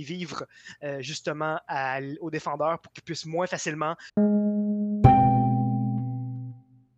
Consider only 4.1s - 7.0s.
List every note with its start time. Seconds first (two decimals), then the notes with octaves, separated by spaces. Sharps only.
4.17 G#3
5.04 B2 C4 G5